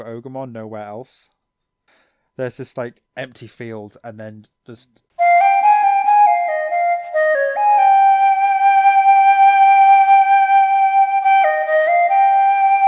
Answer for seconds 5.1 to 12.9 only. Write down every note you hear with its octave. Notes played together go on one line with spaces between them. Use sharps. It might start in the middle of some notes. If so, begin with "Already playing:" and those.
F5
G5
G#5
G5
G#5
F5
D#5
F5
D#5
C#5
G#5
G5
G5
D#5
D#5
F5
G5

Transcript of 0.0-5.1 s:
Ogremon, nowhere else. There's this like empty field, and then just